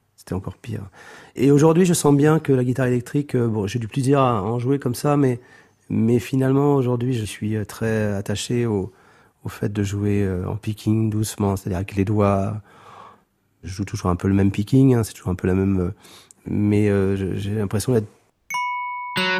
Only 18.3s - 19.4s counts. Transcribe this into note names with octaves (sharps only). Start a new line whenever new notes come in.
B5 C#7
F#3 F#6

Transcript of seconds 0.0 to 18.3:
C'était encore pire. Et aujourd'hui, je sens bien que la guitare électrique, euh, bon, j'ai du plaisir à en jouer comme ça, mais, mais finalement, aujourd'hui, je suis euh, très attaché aux, au fait de jouer euh, en picking doucement, c'est-à-dire avec les doigts. Je joue toujours un peu le même picking, hein, c'est toujours un peu la même. Mais j'ai l'impression d'être